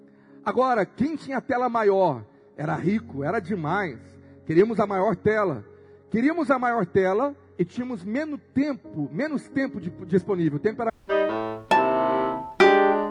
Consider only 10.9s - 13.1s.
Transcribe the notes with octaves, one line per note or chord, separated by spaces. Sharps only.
G3 D#4
A2
D#2 C3 E4 A5
G#3 D4 G4